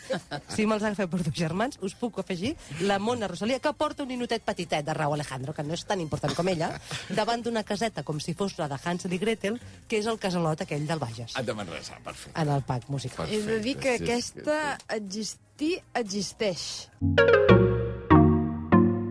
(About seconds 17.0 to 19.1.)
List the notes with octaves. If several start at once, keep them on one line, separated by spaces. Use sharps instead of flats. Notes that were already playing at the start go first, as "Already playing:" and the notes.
Already playing: F#2 D#3 A#3 C#4
A#4 C#5
A#4
G#4 C5
C2 A#2 F#3 F#4 A#4
F2 D#3 A#3 D#4 F#4
G#2 F#3 A#3 F4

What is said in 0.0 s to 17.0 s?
si me'ls agafeu per dos germans, us puc afegir la Mona Rosalia, que porta un ninotet petitet de Raúl Alejandro, que no és tan important com ella, davant d'una caseta com si fos la de Hansel i Gretel, que és el casalot aquell del Bages, Ah, de Manresa, perfecte. en el pack musical. Perfecte, He de dir que sí, aquesta existir existeix.